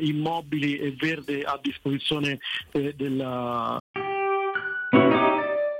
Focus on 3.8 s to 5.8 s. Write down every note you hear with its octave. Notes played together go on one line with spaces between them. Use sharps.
G4
F#6
B3 C#4 E4 F#4
D#4 G4 C#5 E5 D6
D5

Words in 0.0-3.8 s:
immobili e verde a disposizione eh, della-